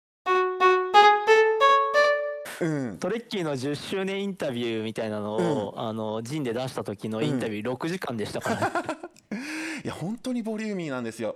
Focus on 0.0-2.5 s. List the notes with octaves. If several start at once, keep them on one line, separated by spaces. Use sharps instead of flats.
F#4
F#4
G#4
A4
C#5
D5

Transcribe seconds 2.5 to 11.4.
うん、トレッキーの10周年インタビューみたいなの を、うん、あのジンで出した時のインタビュー6時間でしたから、いや本当にボリューミーなんですよ。